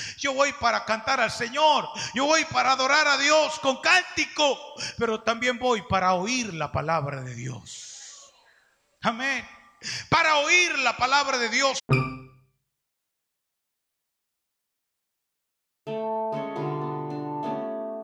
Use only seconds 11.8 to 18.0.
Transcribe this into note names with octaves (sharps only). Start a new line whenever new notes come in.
G1 C3 D6 D7
A3 A4 G5
G#3 C#4 A4 C#5
B2 D3 G3 F4
B3
D4
A3 B3 C#4 G4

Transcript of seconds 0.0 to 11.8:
Yo voy para cantar al Señor, yo voy para adorar a Dios con cántico, pero también voy para oír la palabra de Dios. Amén. Para oír la palabra de Dios.